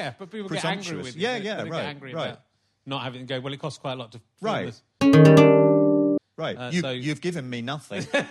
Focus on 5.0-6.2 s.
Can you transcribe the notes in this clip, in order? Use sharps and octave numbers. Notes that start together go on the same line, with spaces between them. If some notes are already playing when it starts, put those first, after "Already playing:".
C#4
D#3
G3
D4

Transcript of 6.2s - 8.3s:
right. Uh, you, so- you've given me nothing.